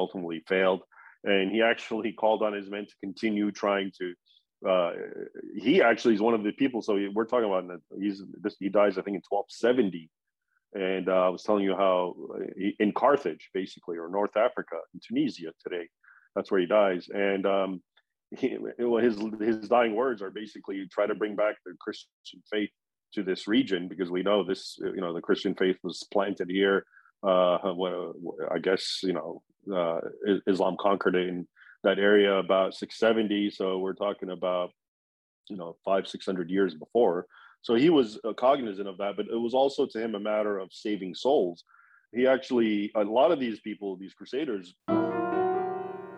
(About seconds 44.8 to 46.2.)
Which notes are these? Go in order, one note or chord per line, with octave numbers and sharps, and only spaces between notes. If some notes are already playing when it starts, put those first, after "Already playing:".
A#2 F#3 A#3 E4
F4
F#4
G4